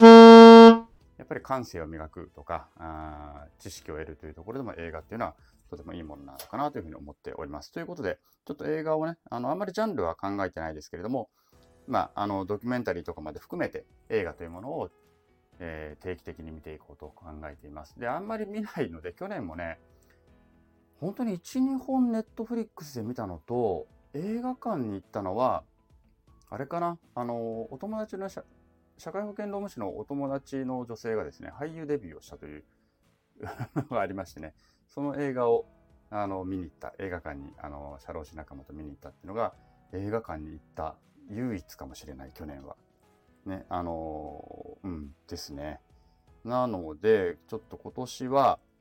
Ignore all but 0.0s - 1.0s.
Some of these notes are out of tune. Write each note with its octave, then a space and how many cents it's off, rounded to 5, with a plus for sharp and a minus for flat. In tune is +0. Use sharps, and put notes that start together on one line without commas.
A#3 -35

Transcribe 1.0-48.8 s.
やっぱり感性を磨くとか、あ知識を得るというところでも映画っていうのはとてもいいものなのかなというふうに思っております。ということで、ちょっと映画をね、あの、あんまりジャンルは考えてないですけれども、まあ、あの、ドキュメンタリーとかまで含めて映画というものを、えー定期的に見ていこうと考えています。で、あんまり見ないので、去年もね、本当に1、2本ネットフリックスで見たのと、映画館に行ったのは、あれかな？あの、お友達の社会保険労務士のお友達の女性がですね、俳優デビューをしたというのがありましてね、その映画をあの見に行った、映画館に、あの、社労士仲間と見に行ったっていうのが、映画館に行った唯一かもしれない、去年は。ね、あの、うん、ですね。なので、ちょっと今年は